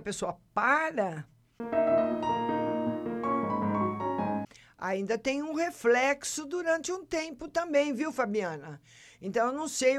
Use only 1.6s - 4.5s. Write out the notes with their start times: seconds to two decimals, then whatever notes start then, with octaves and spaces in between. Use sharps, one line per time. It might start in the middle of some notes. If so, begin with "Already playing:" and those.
Already playing: A#3
1.72 D#4 E5
1.87 A#2 E5
1.98 D#5
2.11 A#2
2.23 A#5
2.29 A#3
2.49 D#4
2.67 A#2
2.86 A#2
3.06 A#3
3.24 C#4 C#6
3.43 G#2
3.50 B5
3.62 G#2
3.74 C#6
3.81 F#3
4.00 C#4 A#5
4.18 G#2 G#5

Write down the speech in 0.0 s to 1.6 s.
a pessoa para,